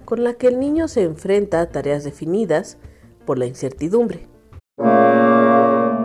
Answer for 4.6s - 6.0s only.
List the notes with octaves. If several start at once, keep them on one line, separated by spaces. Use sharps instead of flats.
A#2 C#3 A3 A#3